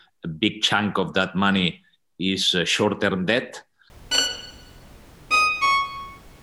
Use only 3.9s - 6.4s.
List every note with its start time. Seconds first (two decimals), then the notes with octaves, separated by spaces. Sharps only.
4.12 F#6
5.31 D#6
5.62 C#6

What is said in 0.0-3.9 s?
a big chunk of that money is uh, short term debt.